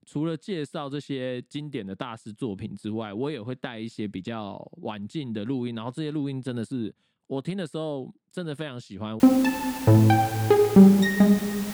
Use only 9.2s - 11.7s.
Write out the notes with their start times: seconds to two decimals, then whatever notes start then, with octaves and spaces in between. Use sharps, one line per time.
9.23 C4
9.45 A5
9.87 A2
10.10 G5
10.50 G#4
10.76 G3
11.02 A#6
11.20 G#3